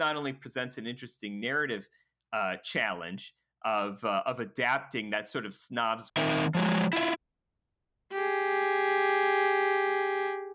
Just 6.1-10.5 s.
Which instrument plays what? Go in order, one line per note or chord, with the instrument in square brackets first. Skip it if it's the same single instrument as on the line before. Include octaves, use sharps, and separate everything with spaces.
[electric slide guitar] D#3 C4 D#4 A#4 E5
F3 F#3 G#3
E4 F4 E5
[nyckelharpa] G4 G#4